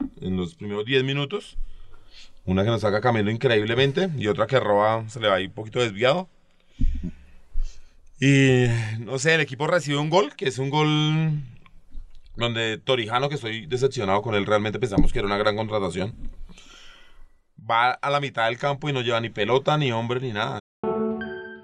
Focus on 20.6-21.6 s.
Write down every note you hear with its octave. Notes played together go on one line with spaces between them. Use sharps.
A3 F#4 A4
G6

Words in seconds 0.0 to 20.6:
en los primeros 10 minutos. Una que nos saca Camilo increíblemente y otra que roba, se le va ahí un poquito desviado. Y no sé, el equipo recibe un gol, que es un gol donde Torijano, que estoy decepcionado con él, realmente pensamos que era una gran contratación. Va a la mitad del campo y no lleva ni pelota, ni hombre, ni nada.